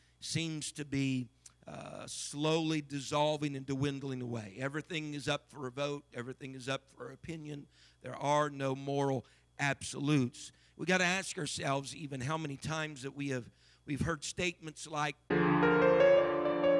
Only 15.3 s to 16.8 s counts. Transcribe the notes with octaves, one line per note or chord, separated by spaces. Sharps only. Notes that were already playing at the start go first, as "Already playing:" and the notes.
Already playing: D#2 D3 F3 G#4
A#4
C5
C#5
D5
D5
C#5